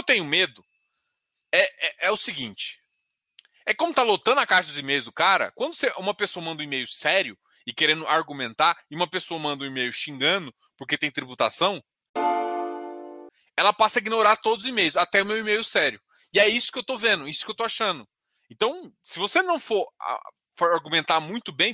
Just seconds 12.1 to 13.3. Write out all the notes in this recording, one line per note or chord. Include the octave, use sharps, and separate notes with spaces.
B3 D4 F4 A4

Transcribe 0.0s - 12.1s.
tenho medo é, é, é o seguinte: é como tá lotando a caixa dos e-mails do cara, quando você, uma pessoa manda um e-mail sério e querendo argumentar, e uma pessoa manda um e-mail xingando porque tem tributação,